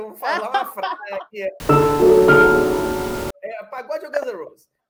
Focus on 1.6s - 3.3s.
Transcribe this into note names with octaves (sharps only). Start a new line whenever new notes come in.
D3 E6
F#3 A3
D3 F6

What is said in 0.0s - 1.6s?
Eu vou falar uma frase aqui.